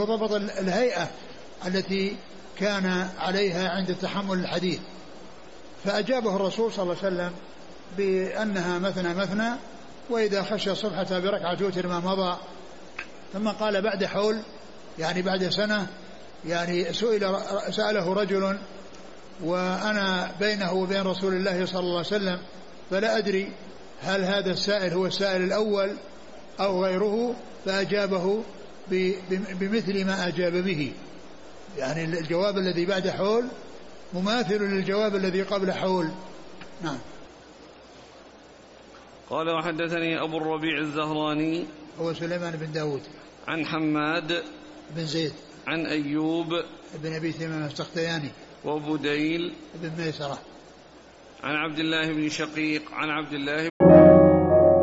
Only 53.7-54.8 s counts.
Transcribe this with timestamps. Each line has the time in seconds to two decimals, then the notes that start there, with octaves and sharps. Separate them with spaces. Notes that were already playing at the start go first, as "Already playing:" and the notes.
53.80 F2 D#3 F#3 C#5
53.89 D#5
53.97 C#5
54.50 D#5
54.60 C#5